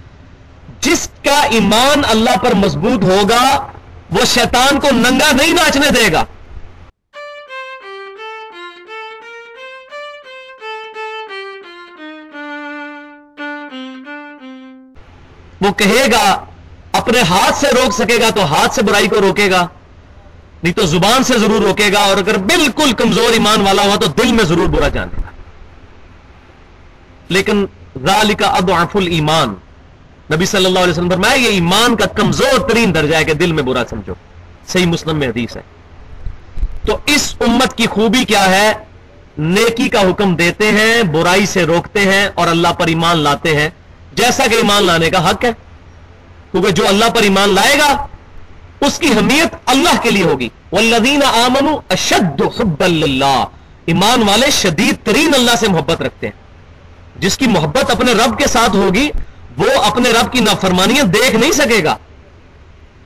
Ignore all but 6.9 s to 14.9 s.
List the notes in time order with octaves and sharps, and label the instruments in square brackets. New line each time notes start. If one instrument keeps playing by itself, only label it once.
[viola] D5
C5
G4
A4
F4
A4
A#4
C5
D5
C5
A4
A4
G4
F4
D#4
D4
D4
C4
D4
C4